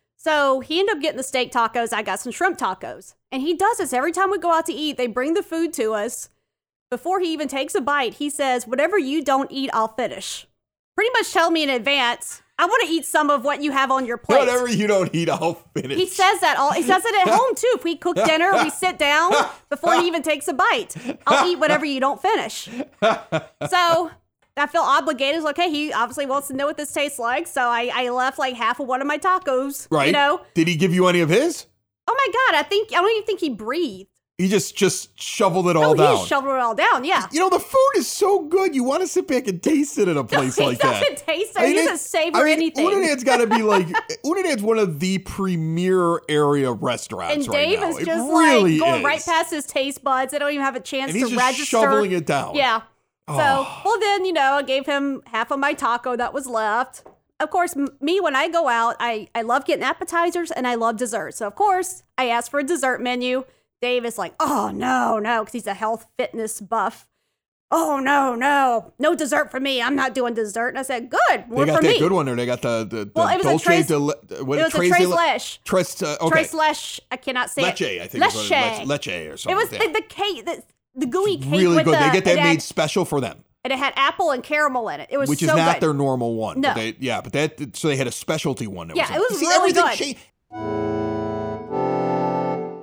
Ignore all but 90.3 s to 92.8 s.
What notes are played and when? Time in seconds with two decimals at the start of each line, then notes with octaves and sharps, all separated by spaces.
90.53 E2 A2 E4 F#5
91.69 C3 F3 B3 D4 G4 A4